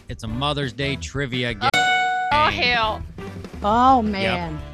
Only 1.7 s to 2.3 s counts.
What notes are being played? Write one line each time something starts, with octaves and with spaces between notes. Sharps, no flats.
F#5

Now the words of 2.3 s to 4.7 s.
Oh hell. Oh man.